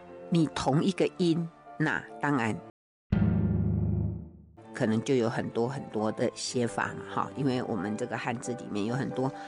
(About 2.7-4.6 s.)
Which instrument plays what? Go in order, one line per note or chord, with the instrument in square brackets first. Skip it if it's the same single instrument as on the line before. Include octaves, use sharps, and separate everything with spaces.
[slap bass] D#2 G#2 F3 G3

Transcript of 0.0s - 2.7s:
你同一个音，那当然